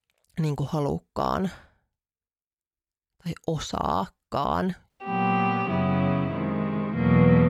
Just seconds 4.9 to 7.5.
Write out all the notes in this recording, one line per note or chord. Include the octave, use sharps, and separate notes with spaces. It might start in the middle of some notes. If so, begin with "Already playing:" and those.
A#2 F#3 B3 G4
F#2 C#3 F#3 B3 E4
C3 D#3 G#3
E2 B2 F#3 A#3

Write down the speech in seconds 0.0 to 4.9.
niin kuin halukkaan tai osaakaan